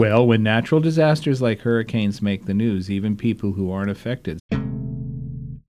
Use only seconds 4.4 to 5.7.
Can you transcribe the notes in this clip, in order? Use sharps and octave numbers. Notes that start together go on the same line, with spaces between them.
D#1 C3 G#3 A3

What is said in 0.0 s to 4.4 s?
Well, when natural disasters like hurricanes make the news, even people who aren't affected